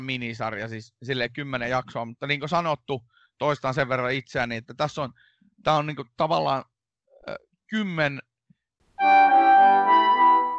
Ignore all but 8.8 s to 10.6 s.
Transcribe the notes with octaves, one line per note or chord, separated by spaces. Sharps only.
G3 D4 F#4 G5
C#4 E4 G4 G5
G3 B3 D4 G4
A3 E4 G4 B5
B3 E4 G4 B5